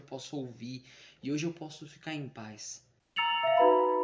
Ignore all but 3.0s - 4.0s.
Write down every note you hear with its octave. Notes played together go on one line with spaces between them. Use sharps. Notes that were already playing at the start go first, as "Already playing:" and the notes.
A#5 E6 A6 C#7 F7 F#7
E5 F5
D#4 F#4 B4 A#5 B5